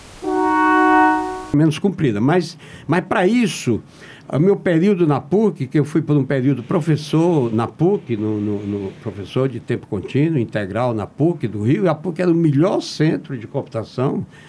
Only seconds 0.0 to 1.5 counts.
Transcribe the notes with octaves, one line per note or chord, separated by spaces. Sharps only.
D#4 F#4